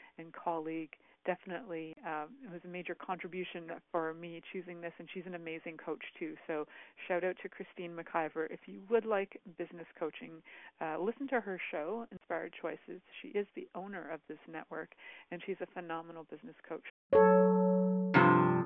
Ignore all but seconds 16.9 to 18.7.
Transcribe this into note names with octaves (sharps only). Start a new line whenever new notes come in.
F#3 A4 C#5
G2 C3 F3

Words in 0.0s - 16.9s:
and colleague definitely um, it was a major contribution for me choosing this, and she's an amazing coach too. So shout out to Christine McIver. If you would like business coaching, uh, listen to her show, Inspired Choices. She is the owner of this network, and she's a phenomenal business coach.